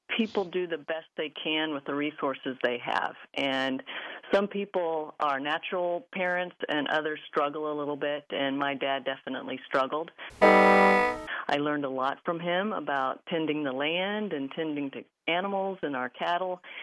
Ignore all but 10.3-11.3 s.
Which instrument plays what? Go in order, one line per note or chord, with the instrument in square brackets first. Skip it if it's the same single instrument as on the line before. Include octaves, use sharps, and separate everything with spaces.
[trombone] G3 [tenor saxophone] B3 [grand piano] D#4 A4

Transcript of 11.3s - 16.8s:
I learned a lot from him about tending the land and tending to animals and our cattle.